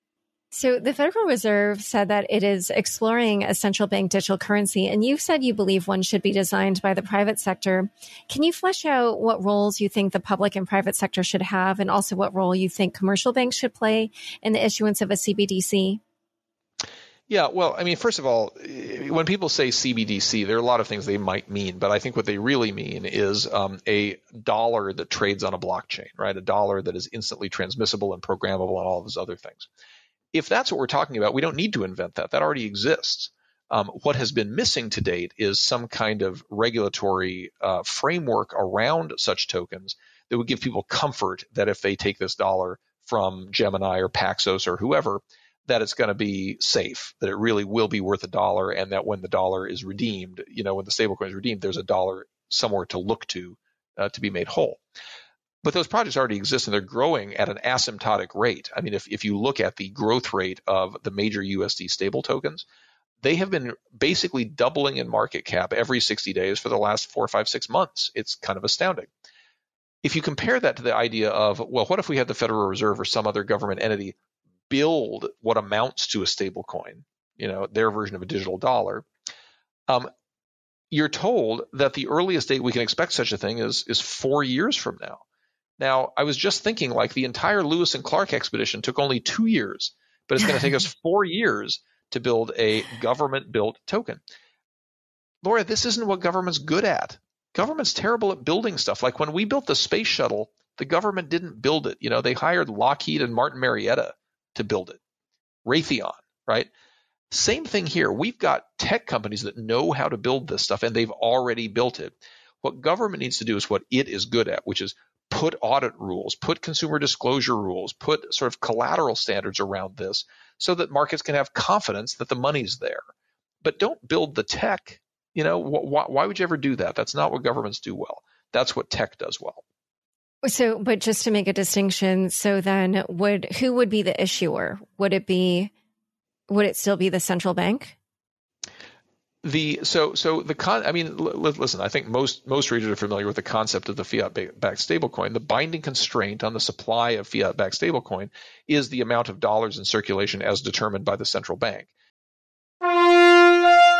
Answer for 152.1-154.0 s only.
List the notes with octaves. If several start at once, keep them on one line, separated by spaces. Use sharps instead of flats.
F4
F5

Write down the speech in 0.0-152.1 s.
So the Federal Reserve said that it is exploring a central bank digital currency, and you've said you believe one should be designed by the private sector. Can you flesh out what roles you think the public and private sector should have, and also what role you think commercial banks should play in the issuance of a CBDC? Yeah, well, I mean, first of all, when people say CBDC, there are a lot of things they might mean, but I think what they really mean is um, a dollar that trades on a blockchain, right? A dollar that is instantly transmissible and programmable and all of those other things if that's what we're talking about, we don't need to invent that. That already exists. Um, what has been missing to date is some kind of regulatory uh, framework around such tokens that would give people comfort that if they take this dollar from Gemini or Paxos or whoever, that it's going to be safe, that it really will be worth a dollar, and that when the dollar is redeemed, you know, when the stablecoin is redeemed, there's a dollar somewhere to look to uh, to be made whole. But those projects already exist and they're growing at an asymptotic rate. I mean, if, if you look at the growth rate of the major USD stable tokens, they have been basically doubling in market cap every 60 days for the last four, five, six months. It's kind of astounding. If you compare that to the idea of, well, what if we had the Federal Reserve or some other government entity build what amounts to a stable coin, you know, their version of a digital dollar, um, you're told that the earliest date we can expect such a thing is, is four years from now. Now, I was just thinking like the entire Lewis and Clark expedition took only two years, but it's going to take us four years to build a government built token. Laura, this isn't what government's good at. Government's terrible at building stuff. Like when we built the space shuttle, the government didn't build it. You know, they hired Lockheed and Martin Marietta to build it. Raytheon, right? Same thing here. We've got tech companies that know how to build this stuff and they've already built it. What government needs to do is what it is good at, which is put audit rules, put consumer disclosure rules, put sort of collateral standards around this so that markets can have confidence that the money's there. But don't build the tech. You know, wh- why would you ever do that? That's not what governments do well. That's what tech does well. So, but just to make a distinction, so then would who would be the issuer? Would it be would it still be the central bank? The so so the con. I mean, l- listen. I think most most readers are familiar with the concept of the fiat-backed stablecoin. The binding constraint on the supply of fiat-backed stablecoin is the amount of dollars in circulation as determined by the central bank.